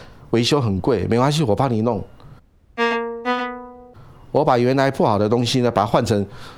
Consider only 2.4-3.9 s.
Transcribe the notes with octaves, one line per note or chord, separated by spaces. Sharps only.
A#3
B3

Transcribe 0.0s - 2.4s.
维修很贵，没关系，我帮你弄，